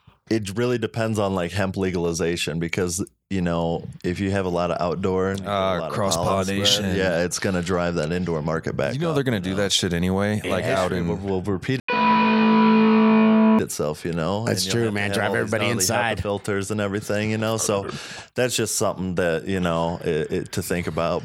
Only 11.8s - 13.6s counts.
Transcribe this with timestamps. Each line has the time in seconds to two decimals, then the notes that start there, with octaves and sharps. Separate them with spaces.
11.90 A3 B4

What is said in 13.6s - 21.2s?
itself, you know. That's true, man. Drive everybody now, these inside. filters and everything, you know. So that's just something that you know it, it, to think about.